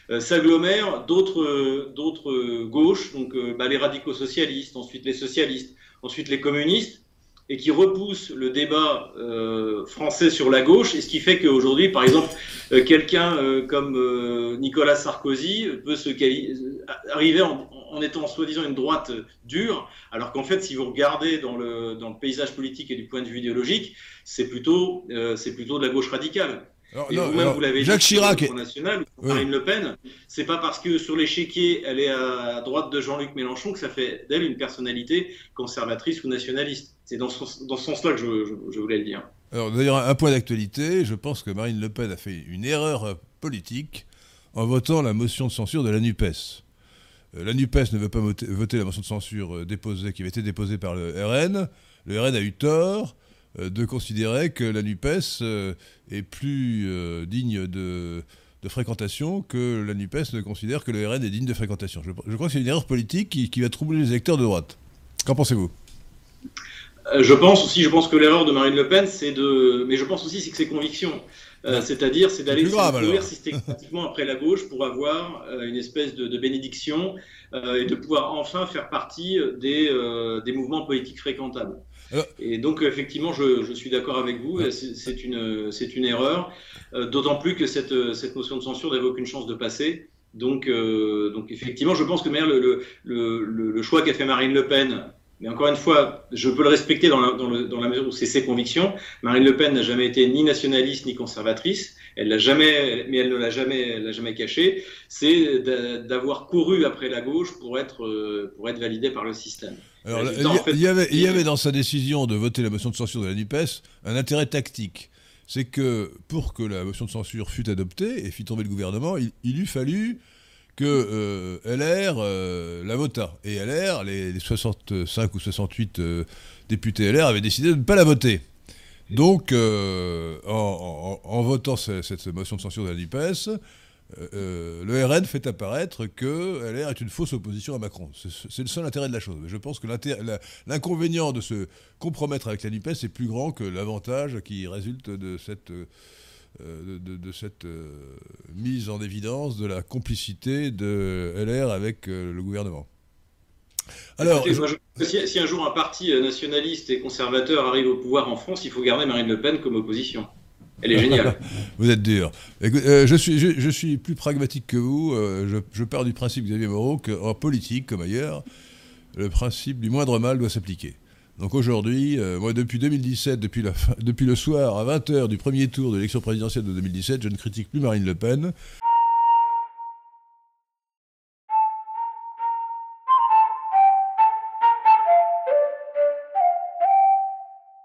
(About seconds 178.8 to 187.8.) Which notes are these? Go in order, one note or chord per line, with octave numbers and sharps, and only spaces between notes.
A#5
A5
A#5
A#5
C6
A#5
A5
G5
A5
A#5
A5
F5
C5
D5
D5
G5
F5
F5
G5